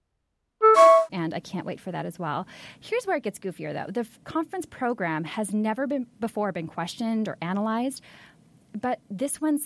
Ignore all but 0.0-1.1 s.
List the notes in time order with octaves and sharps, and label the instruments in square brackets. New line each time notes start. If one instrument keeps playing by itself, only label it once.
[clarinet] A4
[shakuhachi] E5 [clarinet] C#6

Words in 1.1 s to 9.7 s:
and I can't wait for that as well. Here's where it gets goofier, though. The f- conference program has never been before been questioned or analyzed, but this one's